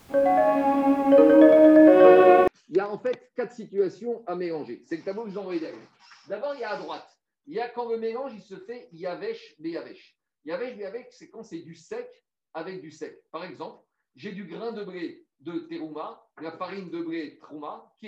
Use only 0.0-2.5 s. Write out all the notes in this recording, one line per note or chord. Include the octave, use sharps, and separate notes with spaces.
C#4 C#5
F#5
D#5
C#5
D#4 A#4
C#5
D#5
D#4 D#5
D#5
D#5
F#4 C#5
C#5
A#4
C#5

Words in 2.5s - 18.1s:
Il y a en fait quatre situations à mélanger. C'est le tableau que j'envoie derrière. D'abord, il y a à droite. Il y a quand le mélange, il se fait Yavesh, Beyavesh. Yavesh, Beyavesh, c'est quand c'est du sec avec du sec. Par exemple, j'ai du grain de blé de terouma, la farine de blé trouma, qui